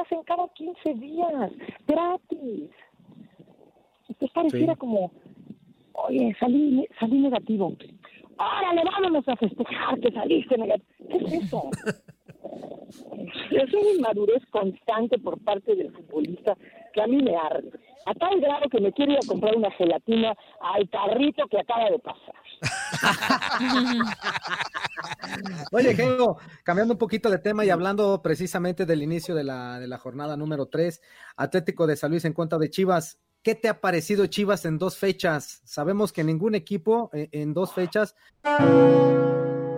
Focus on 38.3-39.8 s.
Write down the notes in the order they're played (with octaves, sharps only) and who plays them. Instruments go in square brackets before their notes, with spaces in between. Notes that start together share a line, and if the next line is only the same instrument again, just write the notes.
[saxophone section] D4
[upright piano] C#3 E3 B3 [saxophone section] C#4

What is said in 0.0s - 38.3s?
hacen cada 15 días, gratis. Entonces pareciera Sí. como, oye, salí, salí negativo. Órale, vámonos a festejar que saliste negativo. ¿Qué es eso? es una inmadurez constante por parte del futbolista que a mí me arde. A tal grado que me quiero ir a comprar una gelatina al carrito que acaba de pasar. Oye, Geo, cambiando un poquito de tema y hablando precisamente del inicio de la, de la jornada número 3, Atlético de San Luis en contra de Chivas. ¿Qué te ha parecido Chivas en dos fechas? Sabemos que ningún equipo eh, en dos fechas